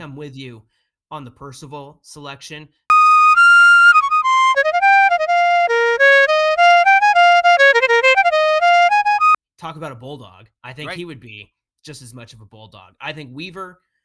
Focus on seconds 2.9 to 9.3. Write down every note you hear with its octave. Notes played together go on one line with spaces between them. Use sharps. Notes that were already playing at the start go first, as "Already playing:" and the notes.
Already playing: D#6
F6
D#6
C#6
D#6
C6
C#5
D#5
F5
G5
F5
D#5
F5
A#4
C#5
D#5
F5
G5
G#5
F5
F5
C#5
A#4
C5
A#4
C5
G5
F5
D#5
F5
G#5
G#5
D#6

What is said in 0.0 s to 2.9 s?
I'm with you on the Percival selection.